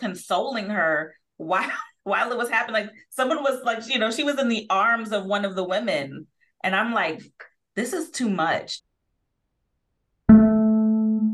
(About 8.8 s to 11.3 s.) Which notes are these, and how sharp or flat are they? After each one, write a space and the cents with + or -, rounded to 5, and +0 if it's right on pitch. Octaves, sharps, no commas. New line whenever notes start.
A3 -10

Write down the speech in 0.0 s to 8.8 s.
consoling her while while it was happening. Like someone was like, you know, she was in the arms of one of the women, and I'm like, this is too much.